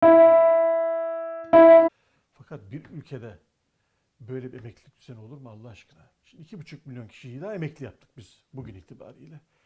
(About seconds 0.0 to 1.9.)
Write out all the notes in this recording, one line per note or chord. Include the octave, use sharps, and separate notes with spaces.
E4
E4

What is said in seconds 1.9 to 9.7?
Fakat bir ülkede böyle bir emeklilik düzeni olur mu Allah aşkına? Şimdi iki buçuk milyon kişiyi daha emekli yaptık biz bugün itibariyle.